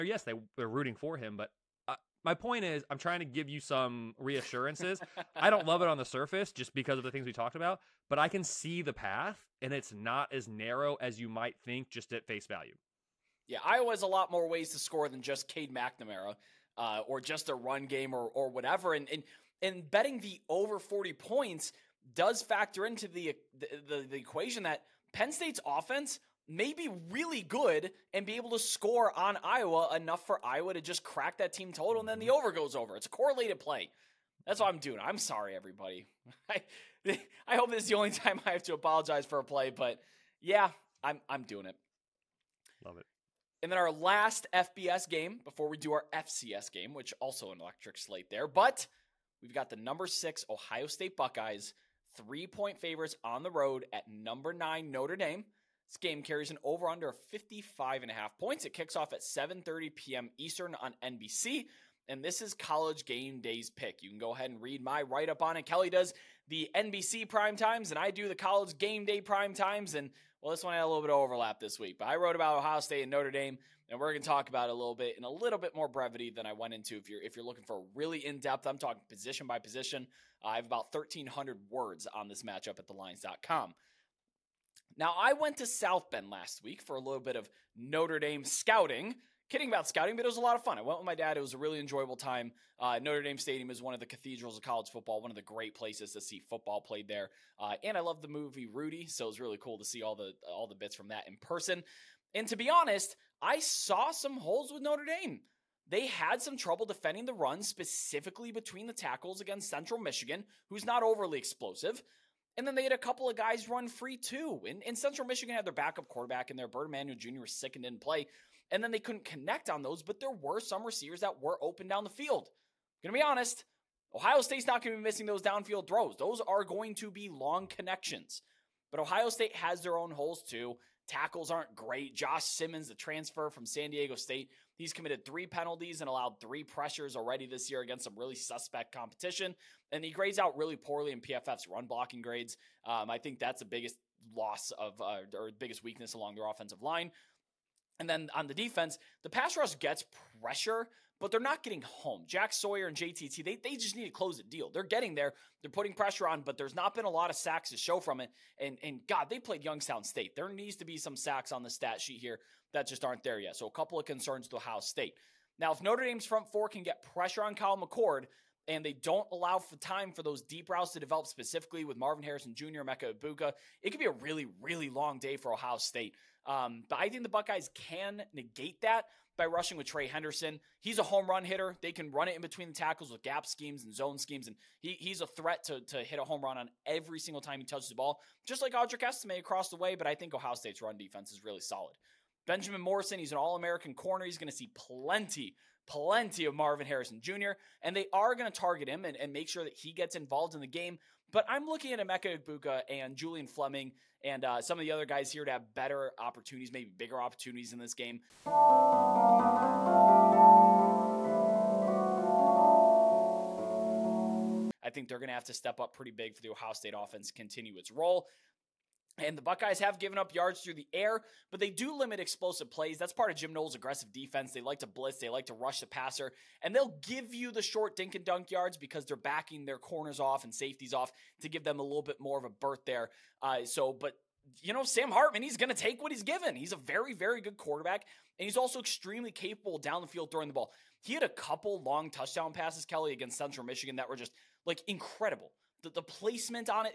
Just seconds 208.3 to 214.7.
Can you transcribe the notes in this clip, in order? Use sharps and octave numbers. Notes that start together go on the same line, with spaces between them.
E3 D4
C4
G2 B3
A#3
A#3
G2 B3
B3
C4
A3 F4
G4
G3 A4
G3
E3 B4
C5
G3
G4
F#4
F#4
A3 F4
C#4
D4
D#4
A3 E4
F#3
A2
F#3